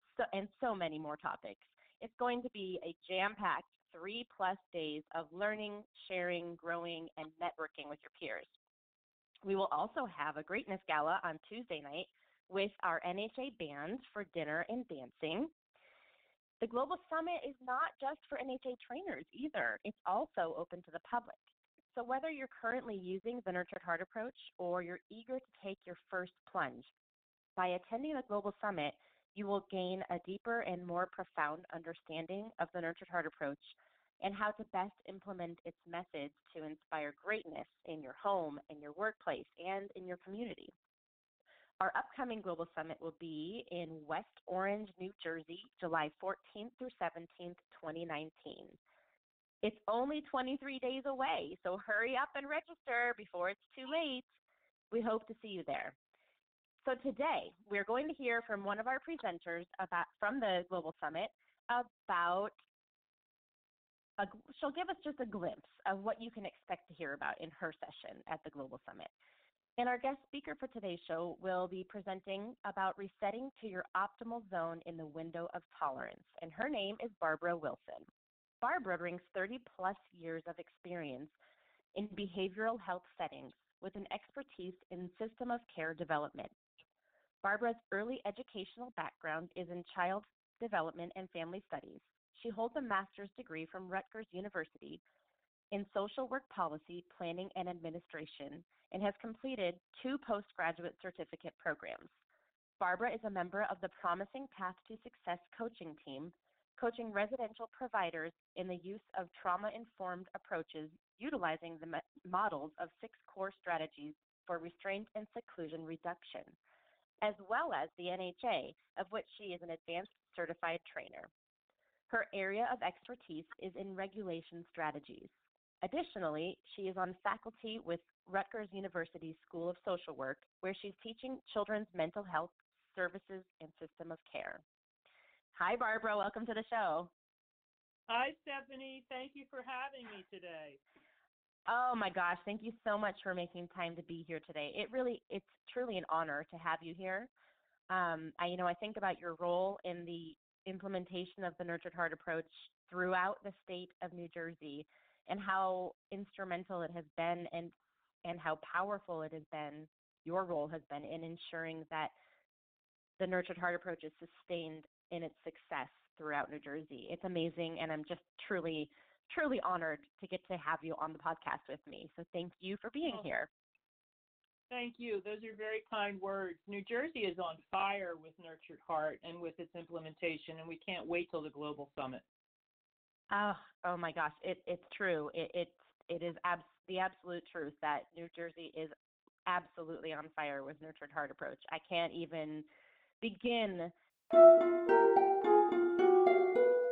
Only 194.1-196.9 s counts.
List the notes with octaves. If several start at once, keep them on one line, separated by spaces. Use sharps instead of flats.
F4 E5
F4
G4 A#4
G5
F4 G#4
F4
F#4 G4
F5
B4